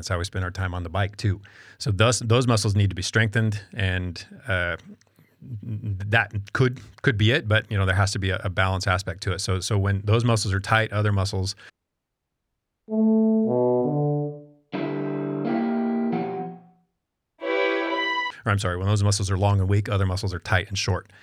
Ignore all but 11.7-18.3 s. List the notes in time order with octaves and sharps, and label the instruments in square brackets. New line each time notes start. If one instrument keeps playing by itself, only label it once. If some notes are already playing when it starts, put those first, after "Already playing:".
[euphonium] A3
B2
D3
[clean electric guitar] D3 G3 E4
A#3 E4 G4
B2 F3 G4 F#5
[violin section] E4 G4 B4 C#5
B5